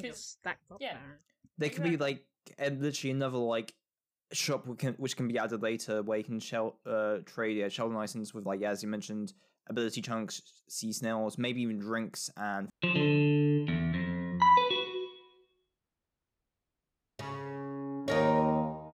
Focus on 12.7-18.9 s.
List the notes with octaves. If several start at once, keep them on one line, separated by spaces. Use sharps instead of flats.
F3
D3
E2
F2
B5
B4
F#4
C#3
D#2 D#4 A#4 C#5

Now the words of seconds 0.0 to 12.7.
just stacked up yeah. there. There could be like a, literally another like shop which can, which can be added later where you can shell uh trade a Sheldon license with like yeah, as you mentioned ability chunks, sea snails, maybe even drinks and